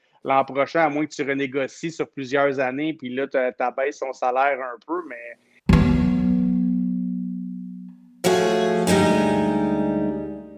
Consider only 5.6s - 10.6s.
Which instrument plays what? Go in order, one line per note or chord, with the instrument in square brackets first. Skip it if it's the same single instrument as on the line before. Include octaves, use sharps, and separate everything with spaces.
[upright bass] F#3 B3
[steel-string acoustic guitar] A2 F3 A3 F#4 G#4
D2 G3 G#3 D#4 G#5